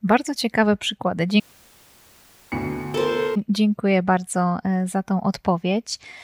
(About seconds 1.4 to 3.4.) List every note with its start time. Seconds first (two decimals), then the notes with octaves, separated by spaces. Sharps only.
2.52 D2 B2 C#7
2.94 A4 A#4 C5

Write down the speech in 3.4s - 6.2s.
Dziękuję bardzo za tą odpowiedź.